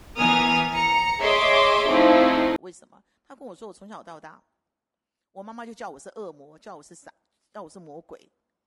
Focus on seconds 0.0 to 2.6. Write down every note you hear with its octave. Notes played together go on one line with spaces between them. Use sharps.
E3 B3 A#4 G#5 D#6 F6
A#5 C#7
G#4 C#5 D#5 E5 C6 D6
F3 A3 C4 D#4 E4